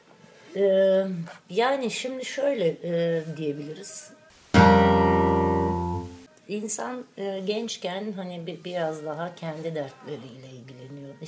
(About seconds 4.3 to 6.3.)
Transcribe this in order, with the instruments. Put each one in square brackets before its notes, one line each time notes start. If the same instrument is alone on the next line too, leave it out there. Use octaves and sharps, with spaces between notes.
[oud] F2 [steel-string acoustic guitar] C#3 G3 A#4